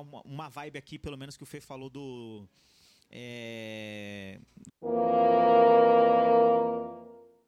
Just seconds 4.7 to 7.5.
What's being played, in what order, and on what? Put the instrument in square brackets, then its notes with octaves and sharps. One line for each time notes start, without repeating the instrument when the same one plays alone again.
[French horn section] F2 E3 A#3 A#4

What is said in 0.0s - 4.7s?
uma, vibe aqui, pelo menos, que o Fê falou do. é,